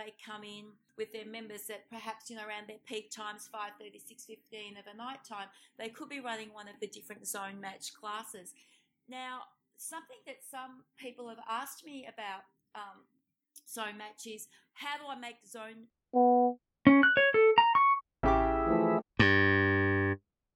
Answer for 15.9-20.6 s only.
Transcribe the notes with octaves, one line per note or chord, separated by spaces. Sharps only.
B3
C#4
F#6
C#5
A4
A#5
C#6
A1 C#3 E4 G4 G#4 E5 D6
E3 F3 A3
G2